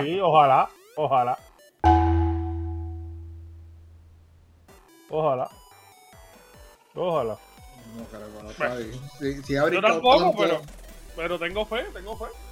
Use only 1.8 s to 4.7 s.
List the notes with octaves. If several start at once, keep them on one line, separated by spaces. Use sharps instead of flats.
E2 F#5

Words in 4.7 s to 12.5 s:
ojalá, ojalá. No, caramba, no está. Si, si Yo tampoco, tanto- pero, pero tengo fe, tengo fe.